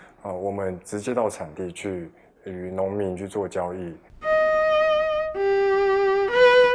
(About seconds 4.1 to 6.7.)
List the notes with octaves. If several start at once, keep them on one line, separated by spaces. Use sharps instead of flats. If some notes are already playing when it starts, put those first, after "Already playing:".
D#5
G4
B4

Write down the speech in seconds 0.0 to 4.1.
呃，我们直接到产地去与农民去做交易。